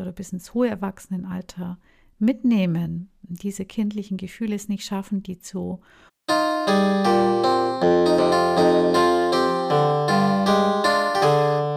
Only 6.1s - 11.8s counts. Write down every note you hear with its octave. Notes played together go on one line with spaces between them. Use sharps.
D#4 F4
G3 G#4
A#2 G4
C4
F2
D#4
C3
F4
F2 D#4
F3 F4
C4 G4
D3
G2 F4
G#3 G4
D4 F4
G4
D3 G#4